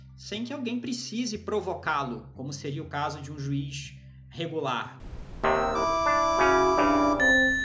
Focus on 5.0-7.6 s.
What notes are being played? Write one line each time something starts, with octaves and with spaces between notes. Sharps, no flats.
D#2 C3 D#3 E6
E4 D6
D4
C#3 C#4 F#4
G2 C#3 D4
C4 A6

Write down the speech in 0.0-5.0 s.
sem que alguém precise provocá-lo, como seria o caso de um juiz regular.